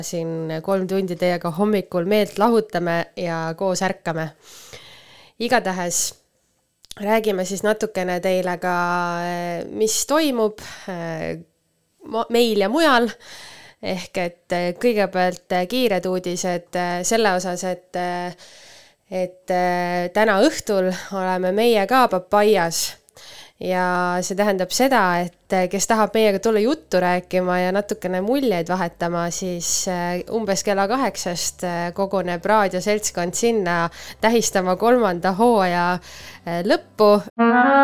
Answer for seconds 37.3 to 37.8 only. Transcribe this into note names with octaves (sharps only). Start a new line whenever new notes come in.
A#3
B3
C#4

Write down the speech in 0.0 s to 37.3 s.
siin kolm tundi teiega hommikul meelt lahutame ja koos ärkame. igatahes räägime siis natukene teile ka, mis toimub meil ja mujal. ehk et kõigepealt kiired uudised selle osas, et, et täna õhtul oleme meie ka Papaias ja see tähendab seda, et kes tahab meiega tulla juttu rääkima ja natukene muljeid vahetama, siis äh, umbes kella kaheksast äh, koguneb raadioseltskond sinna tähistama kolmanda hooaja lõppu.